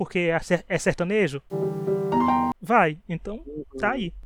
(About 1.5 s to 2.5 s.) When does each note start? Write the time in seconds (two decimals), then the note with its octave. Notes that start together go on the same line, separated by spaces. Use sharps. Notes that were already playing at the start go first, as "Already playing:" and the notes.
Already playing: D3 E3 G3
1.62 G3
1.87 G3
2.12 E2 A#5
2.20 C6
2.28 G5 A#5